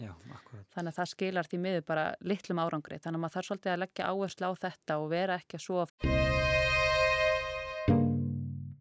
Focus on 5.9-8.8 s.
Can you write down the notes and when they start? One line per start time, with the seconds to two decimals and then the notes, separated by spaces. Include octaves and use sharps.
6.04 D#1 C2 C5 D#5
7.88 G2 C#3 A#3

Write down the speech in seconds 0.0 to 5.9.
Já. Þannig að það skilar því miður bara litlum árangri. Þannig að maður þarf svolítið að leggja áherslu á þetta og vera ekki að sofa